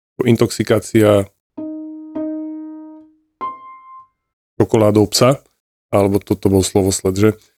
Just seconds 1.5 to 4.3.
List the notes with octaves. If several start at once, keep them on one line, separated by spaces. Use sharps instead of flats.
D#4
D#4
C6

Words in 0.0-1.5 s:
intoxikácia